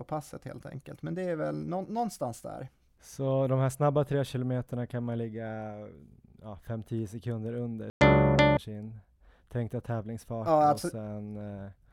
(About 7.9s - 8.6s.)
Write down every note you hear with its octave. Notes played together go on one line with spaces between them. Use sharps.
C#2 C#3 F#3 D4
D4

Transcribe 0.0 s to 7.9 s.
passet helt enkelt. Men det är väl nå, någonstans där. Så de här snabba tre kilometerna kan man ligga ja, 5-10 sekunder under